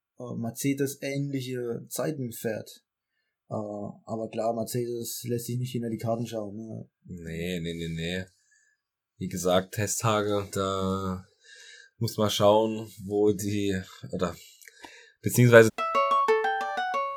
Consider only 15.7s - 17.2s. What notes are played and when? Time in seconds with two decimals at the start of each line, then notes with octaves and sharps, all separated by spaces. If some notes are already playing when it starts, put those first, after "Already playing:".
15.78 E5
15.95 C#5
16.11 C#6
16.28 A4
16.44 G5
16.61 D5
16.77 F#5
16.94 C#5